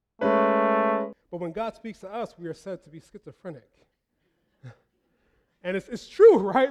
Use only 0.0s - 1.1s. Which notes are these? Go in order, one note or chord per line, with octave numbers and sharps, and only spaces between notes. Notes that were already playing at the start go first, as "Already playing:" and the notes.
G#3 A3 C#4 B4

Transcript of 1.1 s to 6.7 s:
but when God speaks to us, we are said to be schizophrenic? and it's, it's true, right?